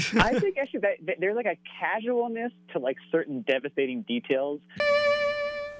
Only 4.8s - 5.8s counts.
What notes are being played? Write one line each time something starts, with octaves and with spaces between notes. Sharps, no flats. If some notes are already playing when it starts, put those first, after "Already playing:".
Already playing: D5